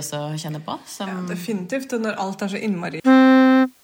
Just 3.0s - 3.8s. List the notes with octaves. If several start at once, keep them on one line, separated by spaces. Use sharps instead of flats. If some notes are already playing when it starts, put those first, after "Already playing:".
C4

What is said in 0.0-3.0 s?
også kjenner på. Som, Definitivt. Og når alt er så innmari